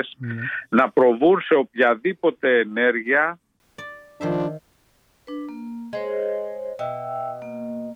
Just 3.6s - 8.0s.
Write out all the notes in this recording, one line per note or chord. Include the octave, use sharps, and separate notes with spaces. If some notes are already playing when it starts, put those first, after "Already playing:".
D5
D#3 F3 D4 C5 E5
D4 B4
A#3
G#3 G#4 C5 C#5
B2 E5 G5 E6
A#3